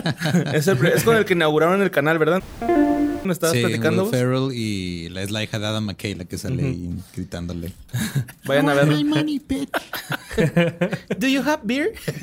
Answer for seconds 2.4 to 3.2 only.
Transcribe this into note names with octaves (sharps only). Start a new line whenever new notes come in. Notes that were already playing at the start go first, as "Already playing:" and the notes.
A#3
F4
D4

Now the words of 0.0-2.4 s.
es, el- es con el que inauguraron el canal, ¿verdad?